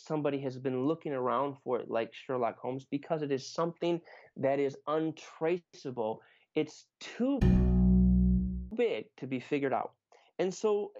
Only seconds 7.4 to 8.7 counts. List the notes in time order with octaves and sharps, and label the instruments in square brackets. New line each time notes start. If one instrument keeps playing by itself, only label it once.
[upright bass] B1 F#3